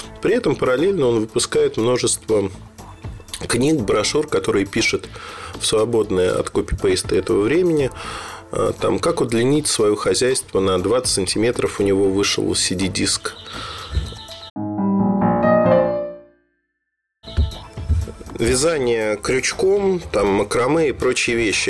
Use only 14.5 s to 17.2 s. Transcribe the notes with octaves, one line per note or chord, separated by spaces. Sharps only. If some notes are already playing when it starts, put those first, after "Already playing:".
G#2
G3
A#1
A#1
A#1 D#5
A#1 C5
D5